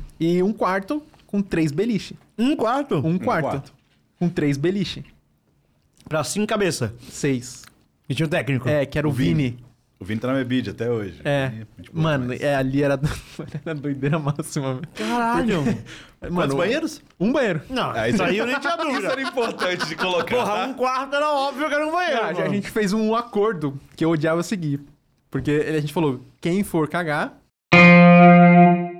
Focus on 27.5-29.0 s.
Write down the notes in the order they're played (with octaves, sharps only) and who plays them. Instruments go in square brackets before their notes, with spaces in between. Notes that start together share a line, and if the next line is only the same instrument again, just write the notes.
[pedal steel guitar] F3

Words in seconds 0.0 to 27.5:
E um quarto com três beliche. Um quarto? Um quarto. quarto. Com três beliche. Pra cinco cabeças. Seis. E tinha um técnico. É, que era o, O Vini. Vini. O Vini tá na Mebid até hoje. É. Boa Mano, demais. é, ali era, era doideira máxima. velho. Caralho. Quantos Mano, banheiros? Um banheiro. Não, Ah, isso aí eu nem tinha Isso dúvida. era importante de colocar. Porra, um quarto era óbvio que era um banheiro. Ah, a gente fez um acordo que eu odiava seguir. Porque a gente falou, quem for cagar